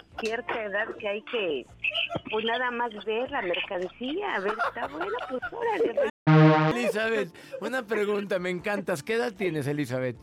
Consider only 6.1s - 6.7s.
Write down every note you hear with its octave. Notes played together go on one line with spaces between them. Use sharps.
D#3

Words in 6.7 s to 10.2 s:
Elizabeth, una pregunta, me encantas. ¿Qué edad tienes, Elizabeth?